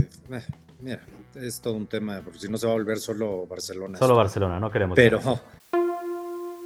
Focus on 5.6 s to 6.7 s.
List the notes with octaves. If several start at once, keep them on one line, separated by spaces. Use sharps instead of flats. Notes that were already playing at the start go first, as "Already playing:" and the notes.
F4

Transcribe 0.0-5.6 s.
eh, mira, es todo un tema, porque si no se va a volver solo Barcelona. Solo esto. Barcelona, no queremos. Pero,